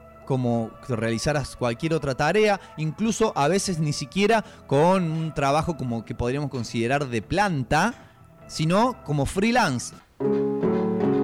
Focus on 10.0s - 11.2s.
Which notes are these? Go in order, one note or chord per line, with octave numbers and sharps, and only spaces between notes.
C#3 G#3
A2 F#3 A3
C#3 G#3 F#4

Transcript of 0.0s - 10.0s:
como realizaras cualquier otra tarea, incluso a veces ni siquiera con un trabajo como que podríamos considerar de planta, sino como freelance.